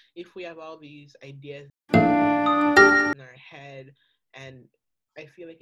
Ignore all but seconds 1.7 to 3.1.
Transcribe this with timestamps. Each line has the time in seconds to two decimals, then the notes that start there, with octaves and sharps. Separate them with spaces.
1.94 A1 D4 F5
2.46 D#6
2.77 G4 F6 A#6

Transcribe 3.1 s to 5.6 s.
in our head, and I feel like